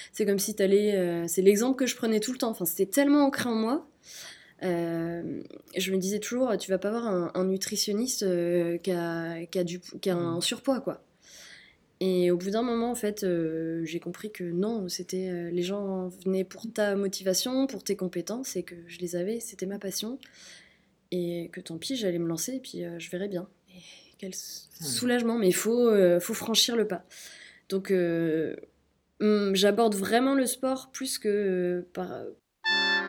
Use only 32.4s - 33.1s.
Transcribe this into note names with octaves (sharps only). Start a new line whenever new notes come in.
G3 C#4 F4 A5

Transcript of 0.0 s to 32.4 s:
c'est comme si t'allais c'est l'exemple que je prenais tout le temps, enfin c'était tellement ancré en moi. Je me disais toujours tu vas pas avoir un, un nutritionniste qui, a, qui, a du, qui a un surpoids quoi. Et au bout d'un moment, en fait, euh, j'ai compris que non, c'était euh, les gens venaient pour ta motivation, pour tes compétences, et que je les avais, c'était ma passion, et que tant pis, j'allais me lancer, et puis euh, je verrais bien. Et quel soulagement, mais il faut, faut franchir le pas. Donc, hum, j'aborde vraiment le sport plus que par,